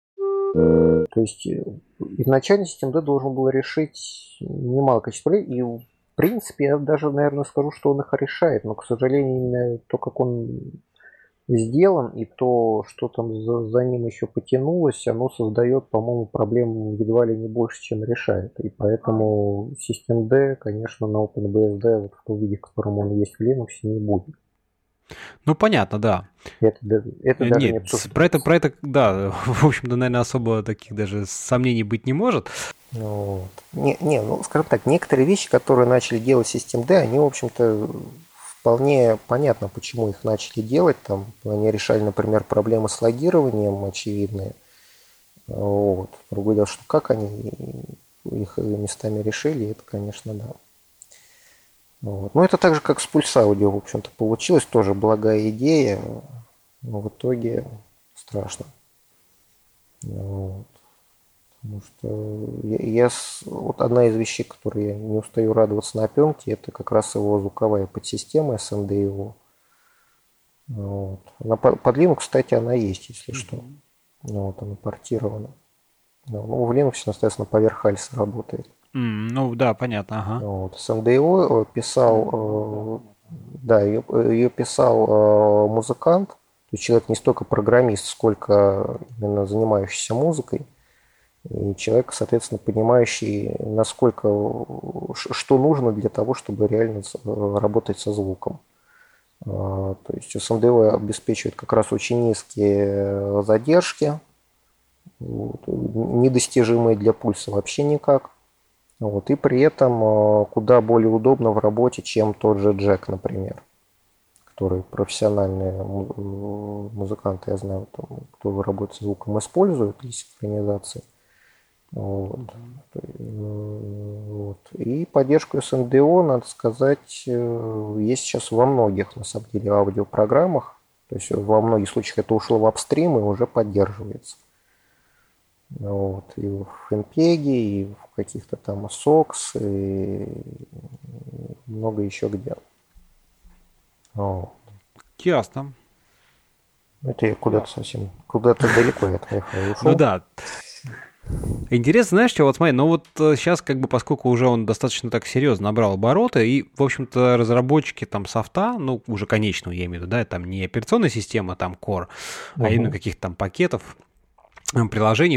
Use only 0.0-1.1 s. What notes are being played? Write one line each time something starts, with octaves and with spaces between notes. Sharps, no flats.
G4
E2 A#4